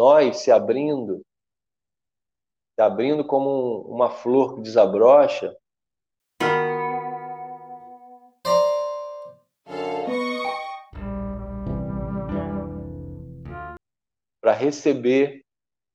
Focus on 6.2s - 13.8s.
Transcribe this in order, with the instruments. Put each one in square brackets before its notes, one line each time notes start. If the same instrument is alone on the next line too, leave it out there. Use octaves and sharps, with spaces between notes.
[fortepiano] D#3 A#4 F6 [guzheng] B3 [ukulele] F4 F#4 B5
[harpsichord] C5 D5 A#5
[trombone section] F#2 D3 [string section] A4 F5
[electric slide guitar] B3 [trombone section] B4 [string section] D#5 C#6
[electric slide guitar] G5
[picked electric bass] D1 A#1 [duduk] G3
[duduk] G3
[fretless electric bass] A1 C3 E3
[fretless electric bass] F1 E3 [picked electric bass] C2 F2 D4
[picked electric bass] D2 [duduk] F4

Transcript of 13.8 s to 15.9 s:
para receber